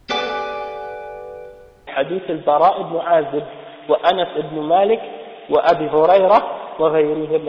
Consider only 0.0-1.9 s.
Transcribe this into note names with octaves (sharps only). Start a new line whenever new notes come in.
G4 A4 B4 D5 F#5 G#5